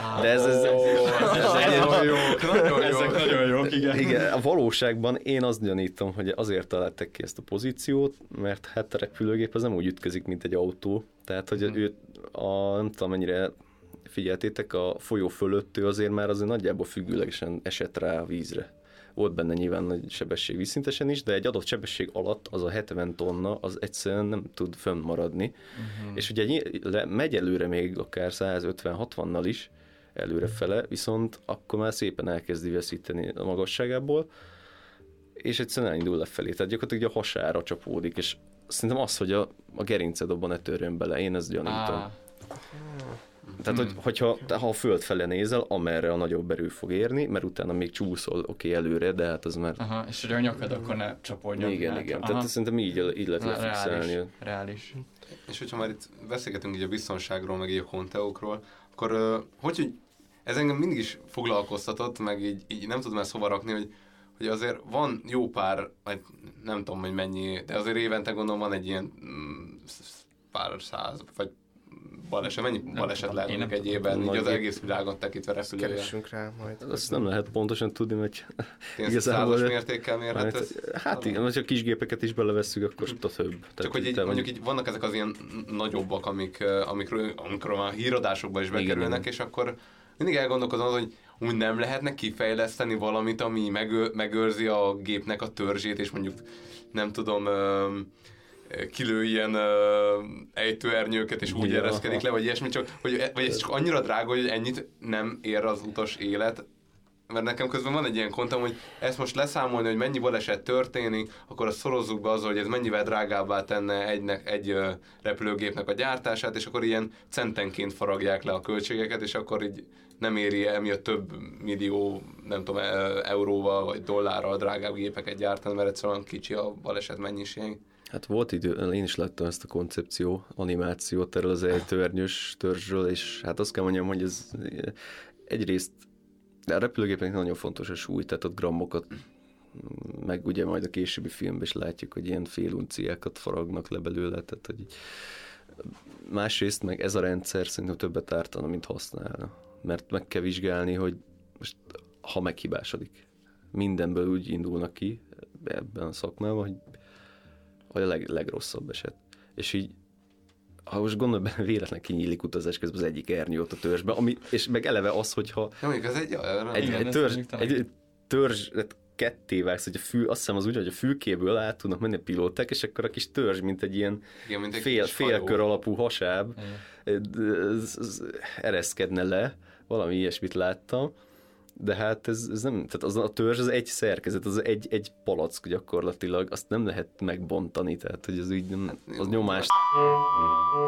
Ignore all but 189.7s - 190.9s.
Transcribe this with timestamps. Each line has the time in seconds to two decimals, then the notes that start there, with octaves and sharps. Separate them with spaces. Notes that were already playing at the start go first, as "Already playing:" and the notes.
Already playing: B5 D6
189.94 D3
190.33 E2
190.71 D3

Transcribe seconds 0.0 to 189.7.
De ez, ez, ez, Nagyon jók, nagyon Ezek jók. nagyon jók, igen. igen, a valóságban én azt gyanítom, hogy azért találták ki ezt a pozíciót, mert hát a repülőgép az nem úgy ütközik, mint egy autó. Tehát, hogy ő a, nem tudom mennyire figyeltétek, a folyó fölött ő azért már azért nagyjából függőlegesen esett rá a vízre. Volt benne nyilván nagy sebesség vízszintesen is, de egy adott sebesség alatt az a 70 tonna, az egyszerűen nem tud fönnmaradni. Uh-huh. És ugye megy előre még akár 150-60-nal is, előrefele, viszont akkor már szépen elkezdi veszíteni a magasságából, és egyszerűen elindul lefelé. Tehát gyakorlatilag a hasára csapódik, és szerintem az, hogy a, a gerinced abban ne törjön bele, én ezt gyanítom. Tehát, hogy, hogyha te, ha a föld fele nézel, amerre a nagyobb erő fog érni, mert utána még csúszol, oké, okay, előre, de hát az már... aha, és hogy a nyakad akkor ne csapódjon. igen, hát. igen. Aha. Tehát szerintem így, így lehet lefixálni. reális, reális. És hogyha már itt beszélgetünk így a biztonságról, meg így a konteókról, akkor hogy, hogy ez engem mindig is foglalkoztatott, meg így, így nem tudom ezt hova rakni, hogy, hogy azért van jó pár, nem tudom, hogy mennyi, de azért évente gondolom van egy ilyen mm, pár száz, vagy baleset, mennyi baleset tudom, lehet én nem egy évben, így az egész világot tekintve repülője. Keressünk rá majd. Azt nem lehet pontosan tudni, mert Tényleg százas mértékkel mérhet ez? Mármint, hát igen, hogyha kis gépeket is belevesszük, akkor a több. Tehát Csak hogy így, mondjuk így vannak ezek az ilyen nagyobbak, amik, amikről, amikről már híradásokba is bekerülnek, igen. és akkor mindig elgondolkozom azon, hogy úgy nem lehetne kifejleszteni valamit, ami megő, megőrzi a gépnek a törzsét, és mondjuk nem tudom, ö, kilő ilyen ö, ejtőernyőket, és úgy Ja. ereszkedik le, vagy ilyesmi, csak, hogy, vagy ez csak annyira drága, hogy ennyit nem ér az utas élet, mert nekem közben van egy ilyen kontam, hogy ezt most leszámolni, hogy mennyi baleset történik, akkor azt szorozzuk be azzal, hogy ez mennyivel drágábbá tenne egynek, egy repülőgépnek a gyártását, és akkor ilyen centenként faragják le a költségeket, és akkor így nem éri emiatt több millió, nem tudom, e- euróval vagy dollárral drágább gépeket gyártani, mert egyszerűen kicsi a baleset mennyiség. Hát volt idő, én is láttam ezt a koncepció, animációt erről az ejtőernyős törzsről, és hát azt kell mondjam, hogy ez egyrészt de a repülőgépeknek nagyon fontos a súly, tehát ott grammokat meg ugye majd a későbbi filmben is látjuk, hogy ilyen félunciákat faragnak le belőle, tehát hogy másrészt meg ez a rendszer szerintem többet ártana, mint használna. Mert meg kell vizsgálni, hogy most ha meghibásodik. Mindenből úgy indulnak ki ebben a szakmában, hogy, hogy a leg, legrosszabb eset. És így ha most gondolj benne, véletlen kinyílik utazás közben az egyik ernyőt a törzsbe, ami, és meg eleve az, hogyha Ja, ez egy olyan... egy, Igen, egy, törzs, talán- egy törzs, tehát ketté vágsz, hogy a fül, azt hiszem az úgy, hogy a fülkéből át tudnak menni a pilóták, és akkor a kis törzs, mint egy ilyen Igen, mint egy fél, félkör alapú hasáb, ez ereszkedne le, valami ilyesmit láttam, de hát ez, ez nem, tehát az a törzs az egy szerkezet, az egy, egy palack gyakorlatilag, azt nem lehet megbontani, tehát hogy az így nem, az jó, nyomás de-